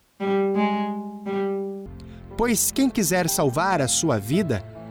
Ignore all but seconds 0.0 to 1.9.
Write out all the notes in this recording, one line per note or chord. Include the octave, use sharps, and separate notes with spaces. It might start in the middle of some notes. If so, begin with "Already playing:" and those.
G3
G#3
G3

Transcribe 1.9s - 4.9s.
Pois quem quiser salvar a sua vida,